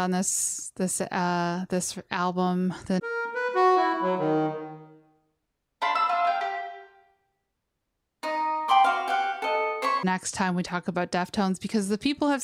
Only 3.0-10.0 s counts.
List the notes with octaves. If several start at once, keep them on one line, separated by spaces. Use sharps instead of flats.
A#4
B4
F#4
E4
F#3
D#3
D4 F5 B5 C6
E6
D4 F4
F5 G5
G4
D#4 D#5
G5 B5 C6 D6
F#4 F5
G4 F5 F#5
A4 D#5
C5 C#5 B5 C#6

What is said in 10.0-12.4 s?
next time we talk about Deftones because the people have